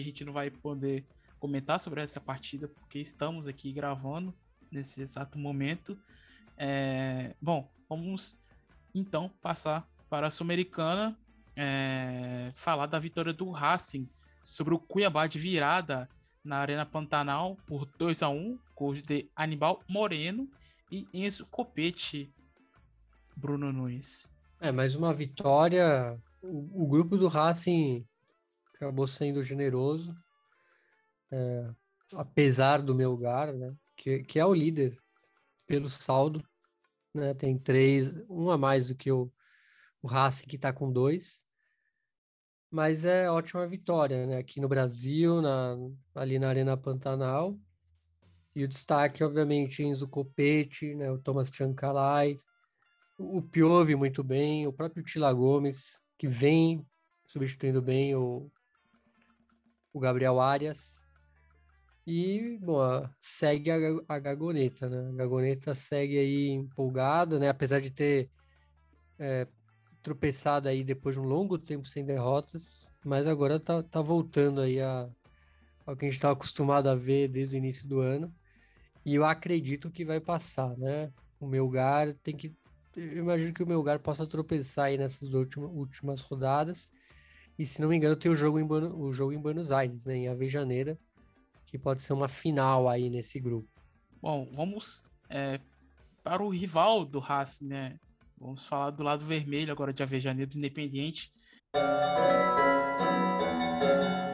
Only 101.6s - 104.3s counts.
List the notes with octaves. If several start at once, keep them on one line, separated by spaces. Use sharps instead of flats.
C#3 D5 F#5
D5 F#5
F#3 B3 E4
E5 G#5
C#3 G#5 B5
F#3 B3 E4
E2 F#5 A5
F#5 A5
C#3 F#3 F#5 A5
F#5 A5